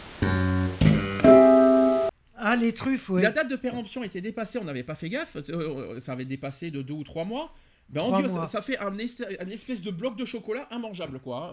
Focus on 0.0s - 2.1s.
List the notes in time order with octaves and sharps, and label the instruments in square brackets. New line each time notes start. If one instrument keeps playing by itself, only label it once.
[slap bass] F#2
G#1 A#2
G2
[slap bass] C4 [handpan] G4 G#4 E5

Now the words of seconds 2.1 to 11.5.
Ah, les truffes, oui. La date de péremption était dépassée, on n'avait pas fait gaffe, euh, ça avait dépassé de deux ou trois mois. Ben, dit, mois. ça, ça fait un, es- un espèce de bloc de chocolat immangeable, quoi.